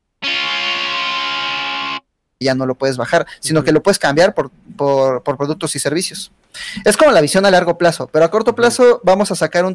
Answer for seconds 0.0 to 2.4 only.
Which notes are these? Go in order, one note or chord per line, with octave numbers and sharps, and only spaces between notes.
C#4 F4